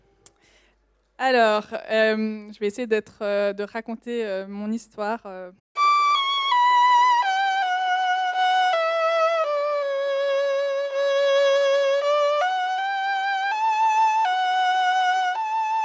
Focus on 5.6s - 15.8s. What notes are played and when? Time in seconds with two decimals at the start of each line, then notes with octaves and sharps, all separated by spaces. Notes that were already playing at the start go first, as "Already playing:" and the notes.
5.78 D6
6.15 C#6
6.52 B5
7.25 G5
7.62 F#5
8.36 F#5
8.73 E5
9.46 D5
9.83 C#5
10.93 C#5
12.04 D5
12.41 F#5
12.78 G5
13.52 A5
14.25 F#5
15.36 A5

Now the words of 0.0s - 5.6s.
Alors, euh, je vais essayer euh, de raconter mon histoire